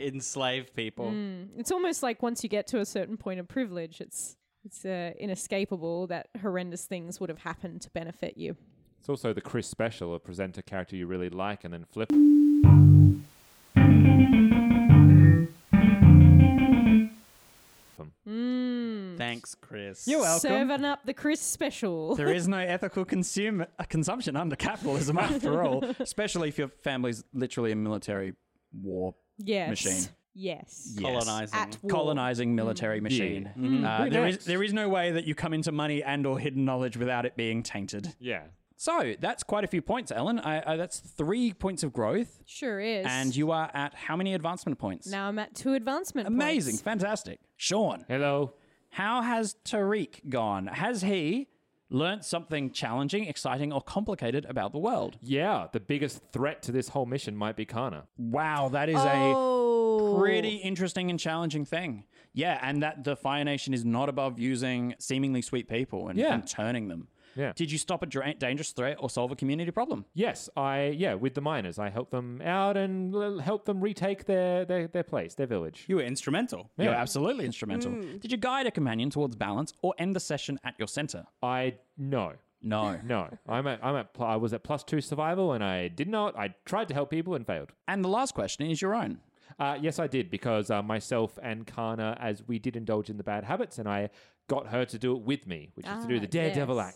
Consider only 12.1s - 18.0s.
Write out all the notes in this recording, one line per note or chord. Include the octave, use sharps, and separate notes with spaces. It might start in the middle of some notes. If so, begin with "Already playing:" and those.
Already playing: D4
G2 D3
G2 D3 C4
A3
C4
C4
A3
A#3
A#3
G2 D3 A3
F3
E3
G3
A3
G3
F2 D3 A#3
A#3
C4
C4
A#3
A3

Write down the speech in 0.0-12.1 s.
to enslave people. Mm. It's almost like once you get to a certain point of privilege, it's it's uh, inescapable that horrendous things would have happened to benefit you. It's also the Chris special of present a character you really like and then flip